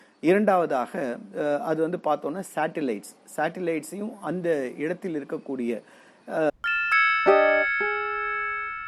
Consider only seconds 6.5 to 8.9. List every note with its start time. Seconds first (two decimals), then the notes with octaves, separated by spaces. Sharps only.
6.64 F6 A6 E7
6.92 E6 G#6 C#7
7.26 D4 G4 D#5
7.80 G#4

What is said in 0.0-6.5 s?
இரண்டாவதாக அது வந்து பார்த்தோன்னா சேட்டிலைட்ஸ் சேட்டிலைட்ஸையும் அந்த இடத்தில் இருக்கக்கூடிய